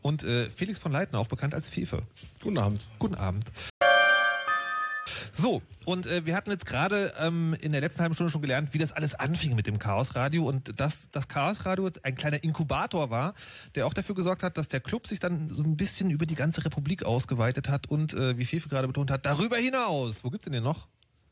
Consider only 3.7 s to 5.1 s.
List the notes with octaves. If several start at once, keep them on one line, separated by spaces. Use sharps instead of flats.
C#5 D5 F5 G5 D6
D#6 A6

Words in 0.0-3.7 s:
Und äh, Felix von Leitner, auch bekannt als Fefe. Guten Abend. Guten Abend.